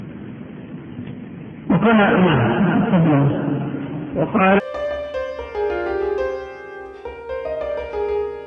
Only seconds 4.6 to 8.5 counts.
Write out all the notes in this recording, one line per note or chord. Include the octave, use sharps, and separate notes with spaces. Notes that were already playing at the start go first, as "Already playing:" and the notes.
Already playing: C5 D5
D5
D5
C5
A#4
G#4
F4
G4
G#4
C5
A#4
C5
D#5
D5
A#4
G#4
G#4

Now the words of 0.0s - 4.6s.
وقال وقال